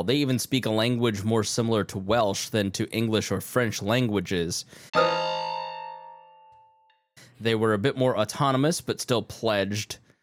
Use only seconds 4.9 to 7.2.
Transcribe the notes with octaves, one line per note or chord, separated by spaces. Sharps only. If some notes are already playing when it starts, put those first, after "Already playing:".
E3 C5 D#5 A5 A#5 D#6 F6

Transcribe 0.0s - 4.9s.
They even speak a language more similar to Welsh than to English or French languages.